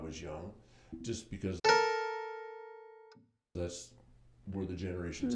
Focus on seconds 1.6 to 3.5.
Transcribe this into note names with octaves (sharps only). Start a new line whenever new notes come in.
A4 A#4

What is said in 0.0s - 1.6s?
was young, just because